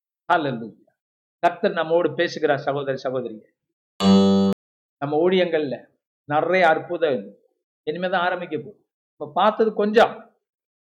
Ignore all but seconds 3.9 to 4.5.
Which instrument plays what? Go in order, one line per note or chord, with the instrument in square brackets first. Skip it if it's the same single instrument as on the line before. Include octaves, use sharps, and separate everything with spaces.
[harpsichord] G2